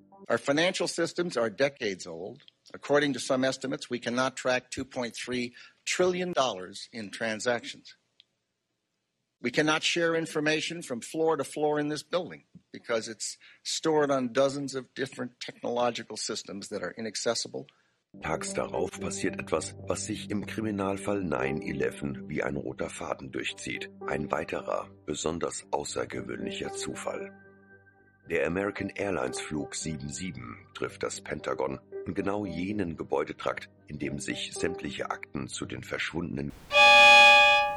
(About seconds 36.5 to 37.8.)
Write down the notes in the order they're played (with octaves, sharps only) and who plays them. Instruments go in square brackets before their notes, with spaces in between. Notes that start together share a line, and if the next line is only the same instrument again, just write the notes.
[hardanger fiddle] D5 G#5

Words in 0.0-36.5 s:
Our financial systems are decades old. According to some estimates, we cannot track $2.3 trillion in transactions. We cannot share information from floor to floor in this building because it's stored on dozens of different technological systems that are inaccessible. Tags darauf passiert etwas, was sich im Kriminalfall 9-11 wie ein roter Faden durchzieht. Ein weiterer, besonders außergewöhnlicher Zufall. Der American Airlines Flug 77 trifft das Pentagon und genau jenen Gebäudetrakt, in dem sich sämtliche Akten zu den verschwundenen